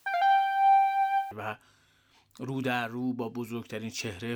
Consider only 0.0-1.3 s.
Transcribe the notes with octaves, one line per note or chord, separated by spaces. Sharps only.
G5
F5
G5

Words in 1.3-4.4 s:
و رو در رو با بزرگترین چهره